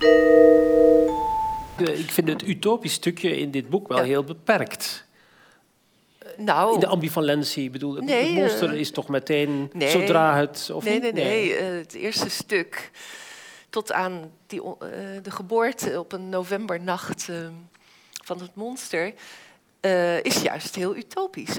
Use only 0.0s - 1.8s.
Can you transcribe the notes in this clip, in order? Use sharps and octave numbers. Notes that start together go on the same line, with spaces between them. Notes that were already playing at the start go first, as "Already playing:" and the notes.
D#4 A#4 B4 E5
A5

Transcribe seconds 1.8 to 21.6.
ik, eh, ik vind het utopisch stukje in dit boek wel Ja. heel beperkt. Nou. In de ambivalentie, bedoel, het- Nee, het monster eh, is toch meteen Nee. zodra het... Of nee, niet? nee, nee, eh, het eerste stuk. Tot aan die, eh, de geboorte op een novembernacht eh, van het monster. eh, is juist heel utopisch.